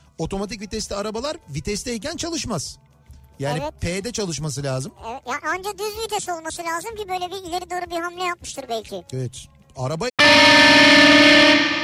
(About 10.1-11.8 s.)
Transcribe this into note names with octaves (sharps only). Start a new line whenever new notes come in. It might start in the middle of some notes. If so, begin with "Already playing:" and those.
D4 D#4